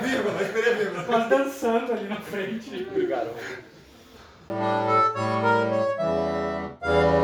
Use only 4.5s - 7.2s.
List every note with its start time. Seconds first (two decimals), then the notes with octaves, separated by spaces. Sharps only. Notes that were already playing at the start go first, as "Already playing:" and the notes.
Already playing: A2 G3
4.60 D4
4.88 A4
5.15 A2 G3 C#5
5.43 A#4
5.71 C#5
5.98 E2 C#3 E3 G3 E5
6.82 E2 C#3 E3 G3 F5